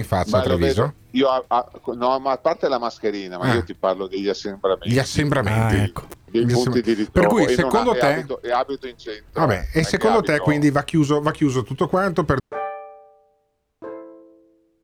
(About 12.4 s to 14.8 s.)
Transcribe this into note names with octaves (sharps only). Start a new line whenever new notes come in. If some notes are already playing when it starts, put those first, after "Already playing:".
A4 D5 G5
E4 A4 C5